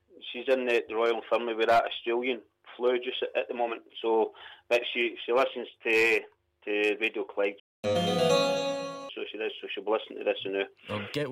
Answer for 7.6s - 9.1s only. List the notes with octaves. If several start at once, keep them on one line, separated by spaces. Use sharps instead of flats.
G#2
F3
B3
E3
C#4